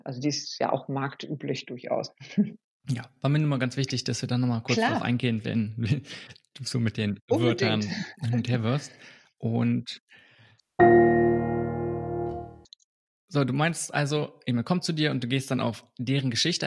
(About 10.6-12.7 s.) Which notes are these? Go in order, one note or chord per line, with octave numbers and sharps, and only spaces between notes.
D#1 A#2 F4 A#6